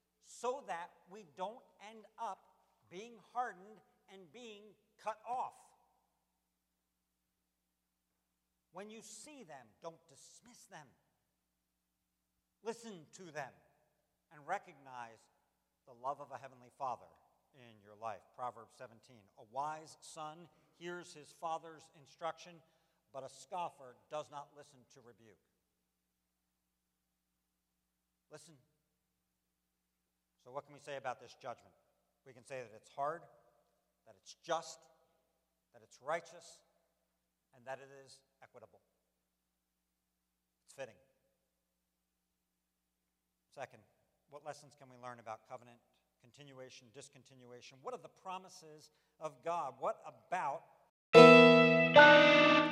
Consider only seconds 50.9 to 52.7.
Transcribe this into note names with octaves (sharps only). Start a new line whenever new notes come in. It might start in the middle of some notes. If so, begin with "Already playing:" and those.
E3 B3 A#4 E5
D4 D#4 D5 A5 F#6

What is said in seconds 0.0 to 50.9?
so that we don't end up being hardened and being cut off. When you see them, don't dismiss them. Listen to them and recognize the love of a heavenly Father in your life. Proverbs 17. A wise son hears his father's instruction but a scoffer does not listen to rebuke. Listen. So, what can we say about this judgment? We can say that it's hard, that it's just, that it's righteous, and that it is equitable. It's fitting. Second, what lessons can we learn about covenant continuation, discontinuation? What are the promises of God? What about